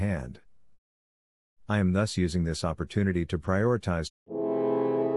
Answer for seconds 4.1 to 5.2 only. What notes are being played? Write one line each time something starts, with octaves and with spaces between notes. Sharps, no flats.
F2 C3 E3 A3 C4 E4 G#4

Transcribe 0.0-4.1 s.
hand. I am thus using this opportunity to prioritize